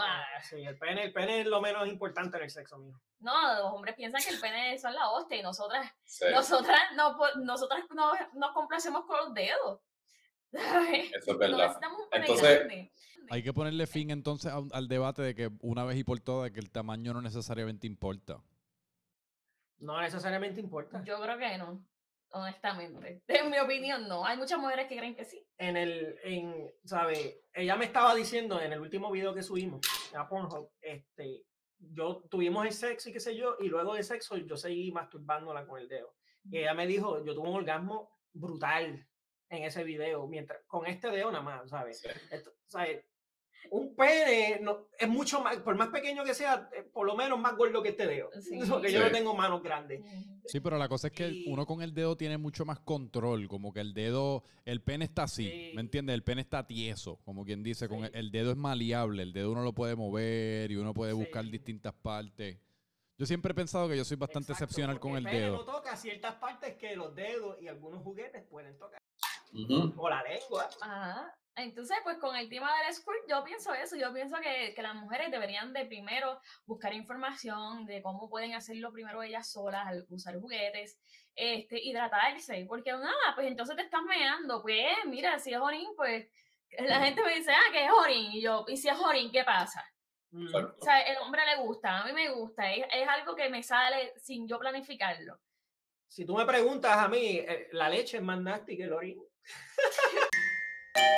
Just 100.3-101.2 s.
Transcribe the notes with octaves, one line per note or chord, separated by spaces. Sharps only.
A6 A#6 C7
D#5 G5 A6 D7 F#7 G7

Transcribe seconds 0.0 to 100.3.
Ah. ah. Sí, el pene, el pene es lo menos importante en el sexo mío. No, los hombres piensan que el pene es la hostia y nosotras, nosotras, no, nosotras no, nos complacemos con los dedos. Eso es verdad. entonces, hay que ponerle fin entonces al debate de que una vez y por todas que el tamaño no necesariamente importa. No necesariamente importa. Yo creo que no, honestamente. En mi opinión, no. Hay muchas mujeres que creen que sí. En el, en, ¿sabe? Ella me estaba diciendo en el último video que subimos a Pornhub, este, yo tuvimos el sexo y qué sé yo, y luego de sexo yo seguí masturbándola con el dedo. Y ella me dijo, yo tuve un orgasmo brutal en ese video, mientras, con este dedo nada más, ¿sabes? ¿sabes? Un pene no, es mucho más, por más pequeño que sea, eh, por lo menos más gordo que este dedo. Porque yo no tengo manos grandes. Sí, pero la cosa es que uno con el dedo tiene mucho más control, como que el dedo, el pene está así, ¿me entiendes? El pene está tieso, como quien dice, con el, dedo es maleable, el dedo uno lo puede mover y uno puede buscar distintas partes. Yo siempre he pensado que yo soy bastante excepcional con el, el dedo. no toca ciertas partes que los dedos y algunos juguetes pueden tocar. O la lengua. Ajá. Entonces, pues con el tema del squirt, yo pienso eso, yo pienso que, que, las mujeres deberían de primero buscar información de cómo pueden hacerlo primero ellas solas al usar juguetes, este, hidratarse, porque nada, pues entonces te estás meando, pues mira, si es orín, pues la gente me dice, ah, que es orín, y yo, ¿y si es orín, qué pasa? O sea, el hombre le gusta, a mí me gusta, es, es algo que me sale sin yo planificarlo. Si tú me preguntas a mí, eh, la leche es más nasty que el orín.